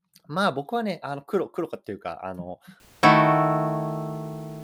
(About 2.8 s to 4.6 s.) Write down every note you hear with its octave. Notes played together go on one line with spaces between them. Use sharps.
D#3 A3 E4 F#4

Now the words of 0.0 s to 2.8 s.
まあ僕はね、あの黒、黒かっていうか、あの、